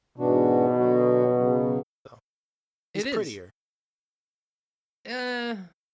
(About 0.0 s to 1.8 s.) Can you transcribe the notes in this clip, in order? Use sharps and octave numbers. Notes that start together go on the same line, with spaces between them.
G#2 B2 E3 B3 D4 F#4
D3 F#3 B3 F#4
C#3 F#3 B3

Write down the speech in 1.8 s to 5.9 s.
So It he's is. prettier, Uh,